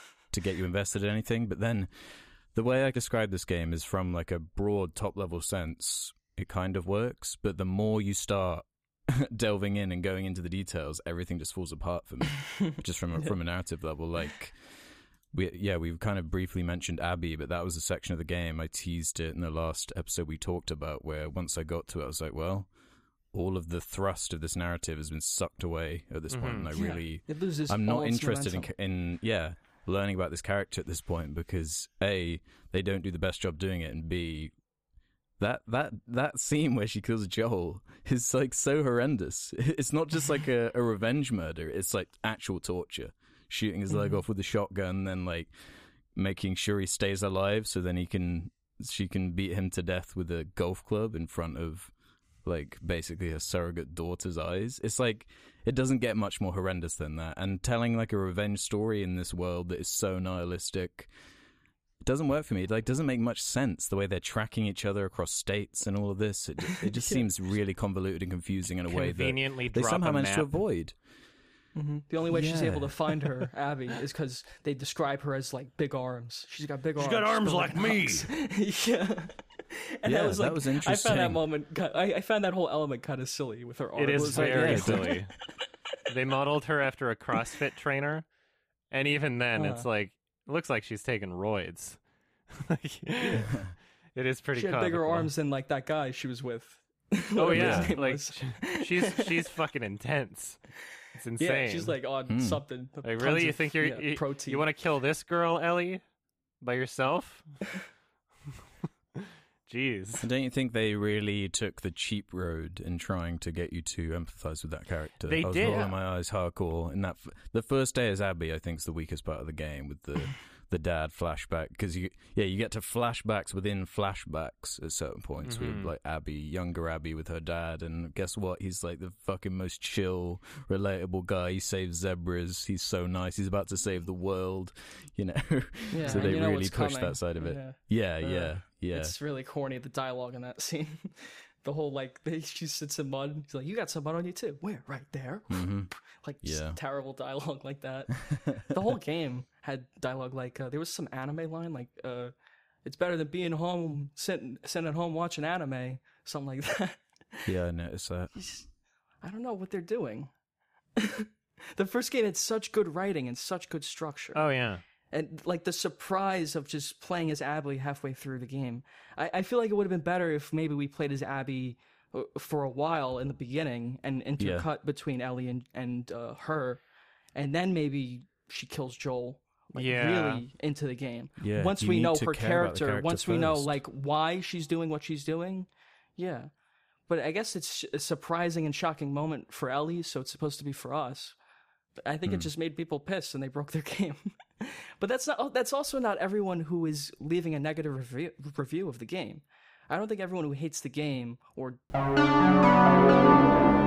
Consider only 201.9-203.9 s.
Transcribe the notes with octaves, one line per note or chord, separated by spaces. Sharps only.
C#3
D4
F#3
B3
C#3
D4
C#2
C#2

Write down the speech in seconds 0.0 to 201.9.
to get you invested in anything. But then the way I describe this game is from like a broad top level sense. It kind of works, but the more you start delving in and going into the details, everything just falls apart for me. just from a, from a narrative level, like we yeah we've kind of briefly mentioned Abby, but that was a section of the game I teased it in the last episode we talked about. Where once I got to it, I was like, well, all of the thrust of this narrative has been sucked away at this point, and I mm-hmm. really it loses. I'm not interested in, in yeah learning about this character at this point because a they don't do the best job doing it, and b that that that scene where she kills Joel is like so horrendous. It's not just like a, a revenge murder; it's like actual torture. Shooting his Mm-hmm. leg off with a shotgun, then like making sure he stays alive, so then he can she can beat him to death with a golf club in front of like basically her surrogate daughter's eyes. It's like it doesn't get much more horrendous than that. And telling like a revenge story in this world that is so nihilistic it doesn't work for me. It like doesn't make much sense the way they're tracking each other across states and all of this. It, it just seems really convoluted and confusing in a way that they somehow a managed to map. avoid. The only way she's able to find her, Abby, is because they describe her as like big arms. She's got big arms. She's got arms built like me. yeah. And Yeah, that was that like, was I found that moment. I, I found that whole element kind of silly with her arms. It is was like, very silly. they modeled her after a CrossFit trainer, and even then, it's Uh. like it looks like she's taking roids. like, It is pretty. She had bigger arms than like that guy she was with. Oh yeah, name like was. she's she's fucking intense. It's insane. yeah, she's like on hmm. something. Like really? You think you're yeah, you, protein? you want to kill this girl, Ellie, by yourself? Jeez. And don't you think they really took the cheap road in trying to get you to empathize with that character? They I was did. rolling my eyes hardcore. And that f- the first day as Abby, I think, is the weakest part of the game with the the dad flashback because you yeah you get to flashbacks within flashbacks at certain points with like Abby, younger Abby with her dad, and guess what? He's like the fucking most chill, relatable guy. He saves zebras. He's so nice. He's about to save the world. You know. Yeah, so they really coming. that side of it. Yeah. Yeah, Uh, yeah, yeah. It's really corny the dialogue in that scene. the whole like they, she sits in mud. He's like, "You got some mud on you too." Where? Right there. like just Yeah. terrible dialogue like that. the whole game had dialogue like uh, there was some anime line like, uh, "It's better than being home sitting sitting at home watching anime." Something like that. yeah, I noticed that. I don't know what they're doing. the first game had such good writing and such good structure. Oh yeah. and like the surprise of just playing as Abby halfway through the game. I, I feel like it would have been better if maybe we played as Abby uh, for a while in the beginning and intercut between Ellie and and uh, her, and then maybe she kills Joel. Like Yeah. really into the game. Yeah, Once you we know her care about the character, character once we know like why she's doing what she's doing, yeah. But I guess it's a surprising and shocking moment for Ellie, so it's supposed to be for us. I think it Hmm. just made people pissed and they broke their game. but that's not. oh, That's also not everyone who is leaving a negative review, review of the game. I don't think everyone who hates the game or